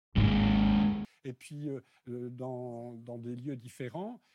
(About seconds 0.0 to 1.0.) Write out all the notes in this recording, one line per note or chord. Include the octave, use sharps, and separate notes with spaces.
G#1 D#2 G#2 G#3